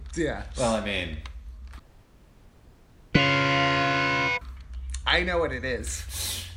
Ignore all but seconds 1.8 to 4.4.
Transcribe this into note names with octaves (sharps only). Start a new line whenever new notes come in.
C#3 F4 B4 F5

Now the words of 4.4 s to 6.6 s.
I know what it is.